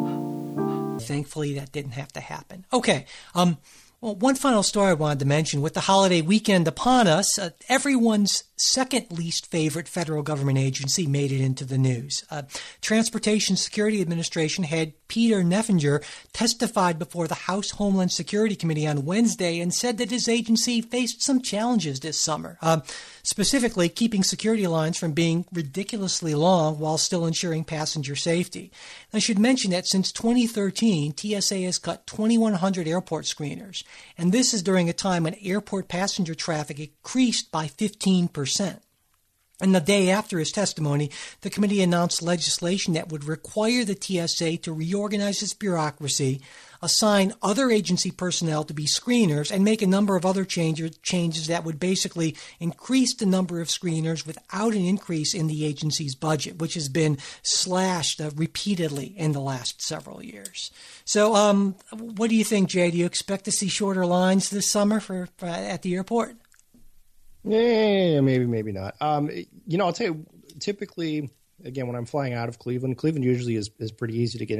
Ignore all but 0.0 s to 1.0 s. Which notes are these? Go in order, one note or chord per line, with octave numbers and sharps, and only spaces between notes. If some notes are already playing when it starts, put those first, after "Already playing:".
Already playing: D3 F3 A#3 D4
D3 A3 E4 G4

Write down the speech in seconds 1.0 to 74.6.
Thankfully, that didn't have to happen. Okay. Um, well, one final story I wanted to mention. With the holiday weekend upon us, uh, everyone's second least favorite federal government agency made it into the news. Uh, Transportation Security Administration head Peter Neffenger testified before the House Homeland Security Committee on Wednesday and said that his agency faced some challenges this summer, uh, specifically keeping security lines from being ridiculously long while still ensuring passenger safety. I should mention that since 2013, TSA has cut 2,100 airport screeners, and this is during a time when airport passenger traffic increased by 15%. And the day after his testimony, the committee announced legislation that would require the TSA to reorganize its bureaucracy, assign other agency personnel to be screeners, and make a number of other changes that would basically increase the number of screeners without an increase in the agency's budget, which has been slashed uh, repeatedly in the last several years. So, um, what do you think, Jay? Do you expect to see shorter lines this summer for, for at the airport? Yeah, maybe, maybe not. Um, you know, I'll tell you. Typically, again, when I'm flying out of Cleveland, Cleveland usually is is pretty easy to get